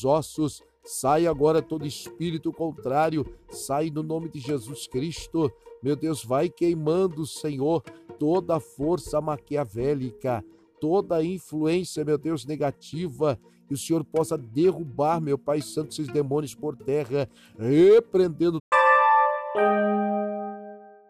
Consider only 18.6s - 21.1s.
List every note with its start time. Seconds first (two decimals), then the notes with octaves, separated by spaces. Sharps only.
18.72 C5 D5 A5 B5 D6 A6
19.55 G#3 D#5 G5